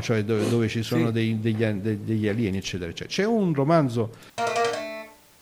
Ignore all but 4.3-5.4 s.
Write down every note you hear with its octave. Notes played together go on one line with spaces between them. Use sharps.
A#3
A3
A#3
D3
A3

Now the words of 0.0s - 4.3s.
cioè dove, dove, ci sono sì. dei, degli, degli, alieni, eccetera, eccetera. C'è un romanzo